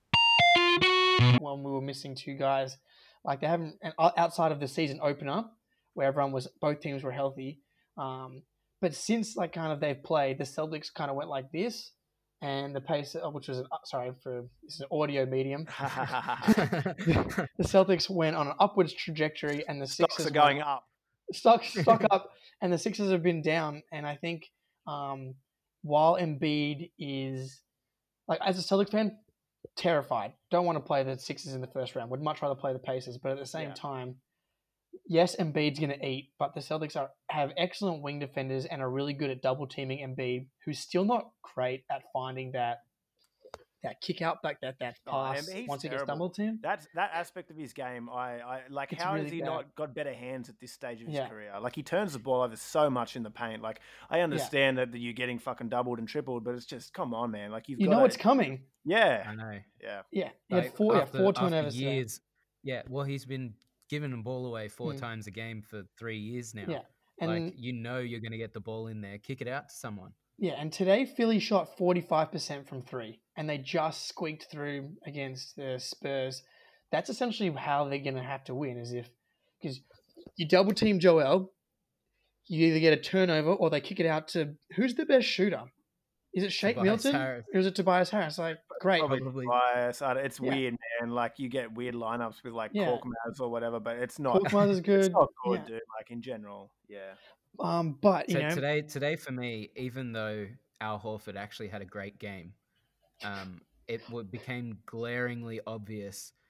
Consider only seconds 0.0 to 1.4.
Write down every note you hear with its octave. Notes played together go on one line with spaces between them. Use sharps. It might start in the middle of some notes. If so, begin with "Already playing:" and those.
A#5
F5
F4
F#4
B2